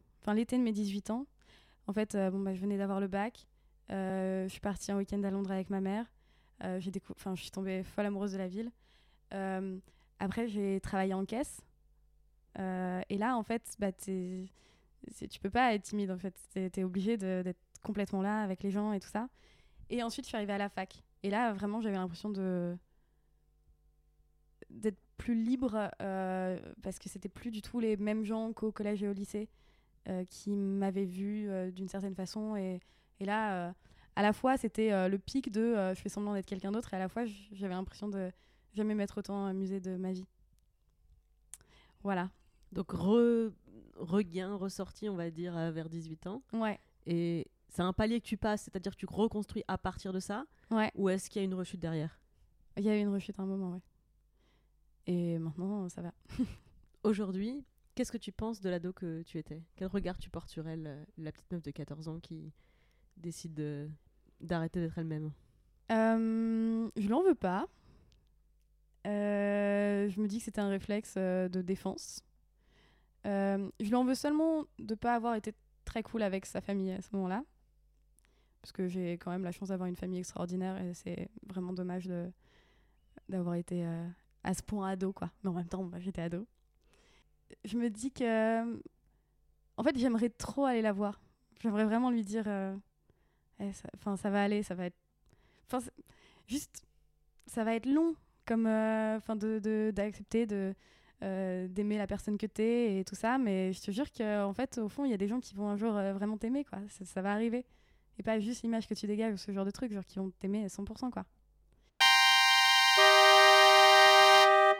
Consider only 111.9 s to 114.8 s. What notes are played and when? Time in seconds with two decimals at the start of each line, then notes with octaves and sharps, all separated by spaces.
112.01 G5 A#5 C6
112.98 G4 D#5